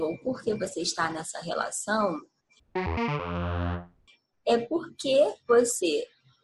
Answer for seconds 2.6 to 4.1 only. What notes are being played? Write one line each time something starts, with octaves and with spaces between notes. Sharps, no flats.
F#3
E2
A#3
D3
F2